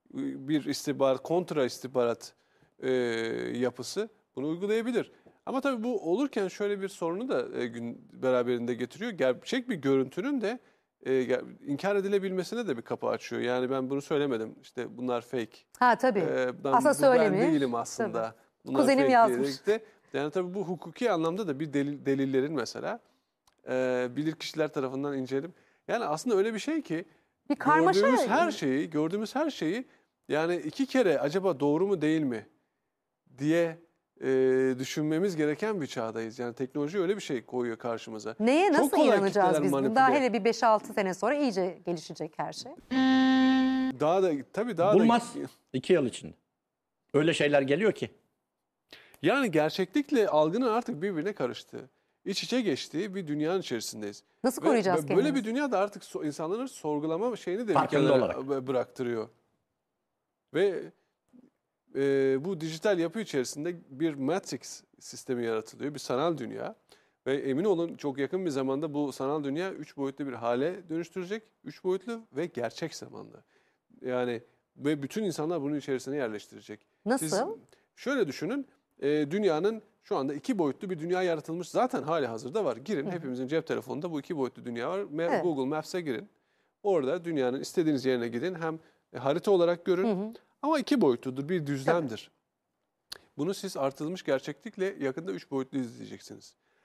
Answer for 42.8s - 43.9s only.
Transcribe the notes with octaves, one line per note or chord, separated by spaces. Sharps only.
C4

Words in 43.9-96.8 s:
Daha da tabii daha Bulmaz. da iki yıl içinde. Öyle şeyler geliyor ki. Yani gerçeklikle algının artık birbirine karıştığı, iç içe geçtiği bir dünyanın içerisindeyiz. Nasıl Ve- koruyacağız ve Böyle kendimizi? bir dünyada artık so- insanların sorgulama şeyini de bir Farkında kenara olarak. bı- bıraktırıyor. Ve e, bu dijital yapı içerisinde bir matrix sistemi yaratılıyor, bir sanal dünya. Ve emin olun çok yakın bir zamanda bu sanal dünya üç boyutlu bir hale dönüştürecek. Üç boyutlu ve gerçek zamanda. Yani ve bütün insanlar bunun içerisine yerleştirecek. Nasıl? Siz şöyle düşünün, e, dünyanın şu anda iki boyutlu bir dünya yaratılmış. Zaten hali hazırda var. Girin, hepimizin cep telefonunda bu iki boyutlu dünya var. Evet. Google Maps'e girin. Orada dünyanın istediğiniz yerine gidin. Hem harita olarak görün ama iki boyutludur, bir düzlemdir. Bunu siz artırılmış gerçeklikle yakında üç boyutlu izleyeceksiniz.